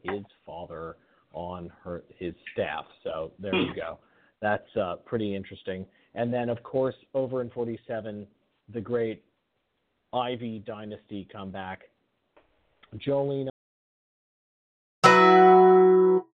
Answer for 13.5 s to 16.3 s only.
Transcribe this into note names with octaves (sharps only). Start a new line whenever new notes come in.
F#3 E4 F#4 B4